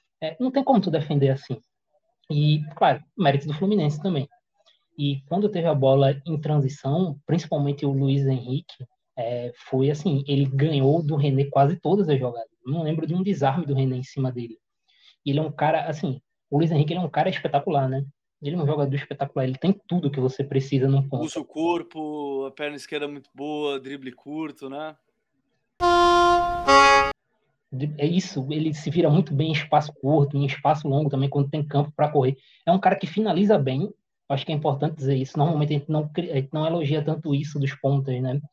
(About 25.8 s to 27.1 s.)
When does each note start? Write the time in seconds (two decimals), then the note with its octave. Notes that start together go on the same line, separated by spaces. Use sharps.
25.82 F4
26.68 C#4 G#4